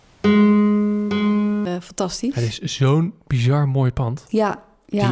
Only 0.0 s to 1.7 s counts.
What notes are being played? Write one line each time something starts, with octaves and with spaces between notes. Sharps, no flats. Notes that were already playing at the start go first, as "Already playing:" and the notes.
G#3
G#3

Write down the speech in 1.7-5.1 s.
fantastisch. Het is zo'n bizar mooi pand. Ja, ja.